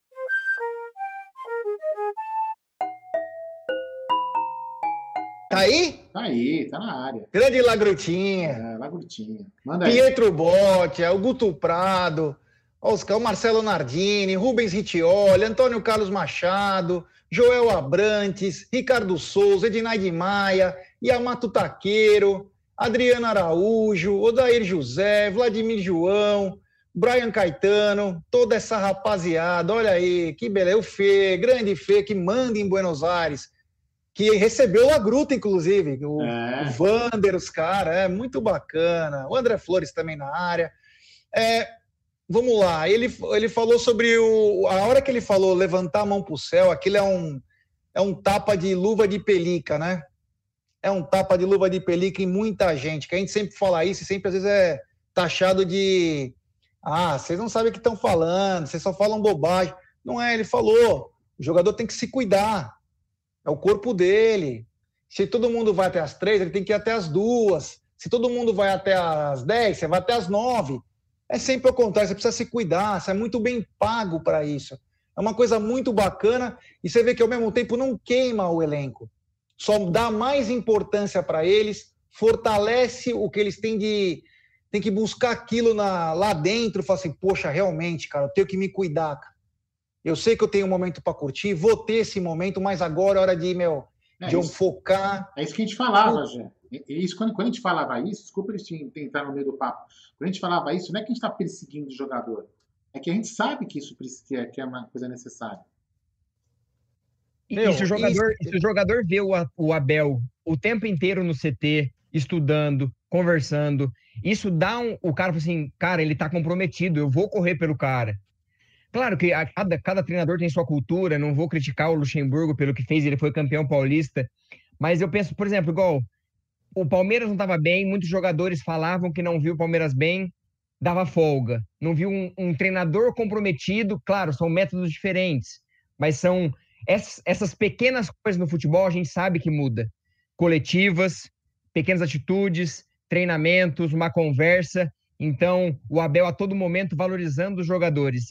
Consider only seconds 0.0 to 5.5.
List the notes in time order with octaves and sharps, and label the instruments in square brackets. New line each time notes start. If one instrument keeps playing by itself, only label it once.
[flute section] C5
G6
A#4
G5
C6
A#4
G#4
D#5
G#4
A5
[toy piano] F#5
E5
C5
B5
A#5
G#5
F#5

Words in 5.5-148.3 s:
Tá aí? Tá aí, tá na área. Grande Lagrutinha. É, Lagrutinha. Manda aí. Pietro Botti, o Guto Prado, Oscar, o Marcelo Nardini, Rubens Ritioli, Antônio Carlos Machado, Joel Abrantes, Ricardo Souza, Edinaide Maia, Yamato Taqueiro, Adriano Araújo, Odair José, Vladimir João, Brian Caetano, toda essa rapaziada, olha aí, que beleza, o Fê, grande Fê, que manda em Buenos Aires, que recebeu a gruta, inclusive, o, É. o Vander, os caras, é muito bacana, o André Flores também na área. É, vamos lá, ele, ele falou sobre o. A hora que ele falou levantar a mão para o céu, aquilo é um, é um tapa de luva de pelica, né? É um tapa de luva de pelica em muita gente, que a gente sempre fala isso e sempre às vezes é taxado de. Ah, vocês não sabem o que estão falando, vocês só falam bobagem. Não é, ele falou. O jogador tem que se cuidar. É o corpo dele. Se todo mundo vai até as três, ele tem que ir até as duas. Se todo mundo vai até as dez, você vai até as nove. É sempre o contrário, você precisa se cuidar, você é muito bem pago para isso. É uma coisa muito bacana e você vê que ao mesmo tempo não queima o elenco. Só dá mais importância para eles, fortalece o que eles têm de tem que buscar aquilo na, lá dentro, falar assim, poxa, realmente, cara, eu tenho que me cuidar. Cara. Eu sei que eu tenho um momento para curtir, vou ter esse momento, mas agora é hora de, meu, é de eu focar. É isso que a gente falava, Jé. Isso, quando, quando a gente falava isso, desculpa eles tentar no meio do papo, quando a gente falava isso, não é que a gente está perseguindo o jogador, é que a gente sabe que isso que é, que é uma coisa necessária. Meu, e se o jogador, isso... se o jogador vê o, o Abel o tempo inteiro no CT, estudando, conversando, isso dá um, o cara assim, cara, ele tá comprometido, eu vou correr pelo cara. Claro que a, cada, cada treinador tem sua cultura, não vou criticar o Luxemburgo pelo que fez, ele foi campeão paulista, mas eu penso, por exemplo, igual o Palmeiras não estava bem, muitos jogadores falavam que não viu o Palmeiras bem, dava folga. Não viu um, um treinador comprometido, claro, são métodos diferentes, mas são essas pequenas coisas no futebol a gente sabe que muda. Coletivas, pequenas atitudes, treinamentos, uma conversa. Então, o Abel a todo momento valorizando os jogadores.